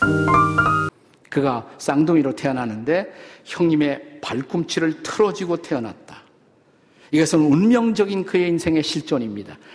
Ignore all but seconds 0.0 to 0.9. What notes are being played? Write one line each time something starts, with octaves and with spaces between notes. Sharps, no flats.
G2 D#3 F6
C6
D6
F6
D#6